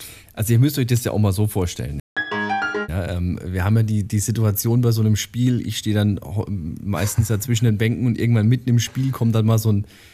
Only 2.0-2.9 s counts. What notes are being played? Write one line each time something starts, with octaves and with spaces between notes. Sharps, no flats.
G#6
G#2
G5
F6
G#3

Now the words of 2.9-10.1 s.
Ja? Ähm, wir haben ja die, die Situation bei so einem Spiel, ich stehe dann meistens ja zwischen den Bänken und irgendwann mitten im Spiel kommt dann mal so ein